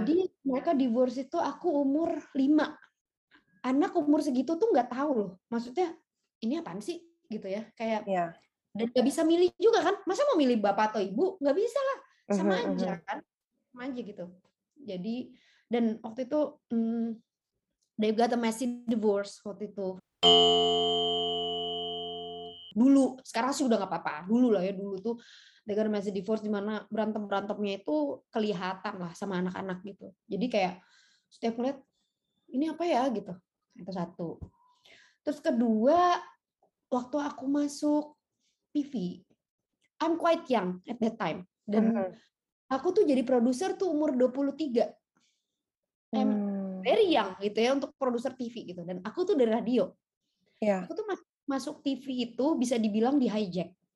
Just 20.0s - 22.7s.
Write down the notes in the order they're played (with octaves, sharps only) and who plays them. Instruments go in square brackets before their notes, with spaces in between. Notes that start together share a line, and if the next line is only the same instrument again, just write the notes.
[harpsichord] F2 [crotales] F#7 G7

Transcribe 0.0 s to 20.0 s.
Jadi mereka divorce itu aku umur 5. Anak umur segitu tuh nggak tahu loh. Maksudnya ini apaan sih gitu ya. Kayak Iya. dan nggak bisa milih juga kan. Masa mau milih bapak atau ibu? Nggak bisa lah. Sama Mhm, aja mhm. kan. Sama aja gitu. Jadi dan waktu itu hmm, they got a messy divorce waktu itu.